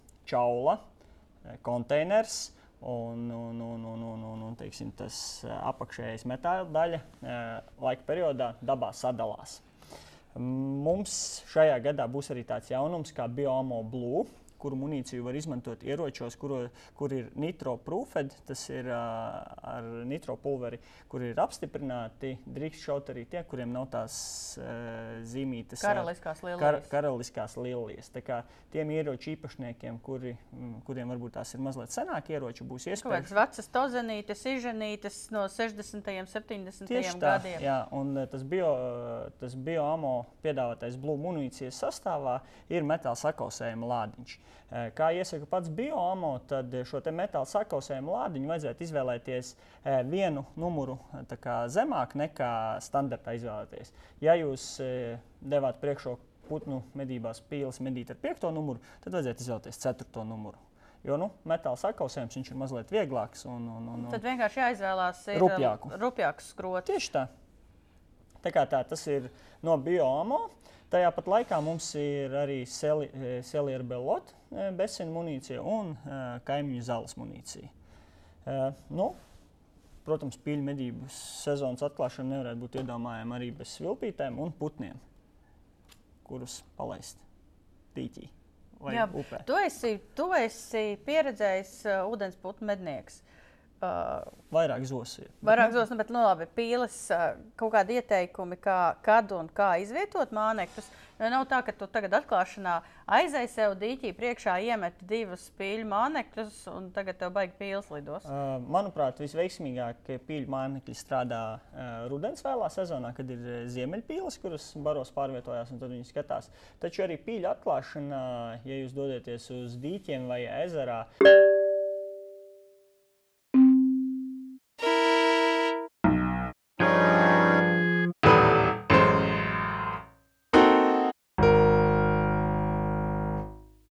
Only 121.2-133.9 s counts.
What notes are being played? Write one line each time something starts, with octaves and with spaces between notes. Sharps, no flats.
G4 D5
C4
E4 A#4
B1
G2 F3 C#4 D#4 G#4 G6
D#1 E2 A2 G3 B4 D#6
A1 F#2 G#3 C5
A#3 C4 D#4 F#4 A4
G#1 A#4